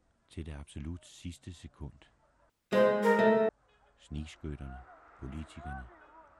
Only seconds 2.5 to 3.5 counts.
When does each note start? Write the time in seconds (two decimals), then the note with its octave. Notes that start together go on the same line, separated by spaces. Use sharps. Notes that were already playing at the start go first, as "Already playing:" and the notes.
2.73 G#3 C5
3.03 A#4
3.19 A3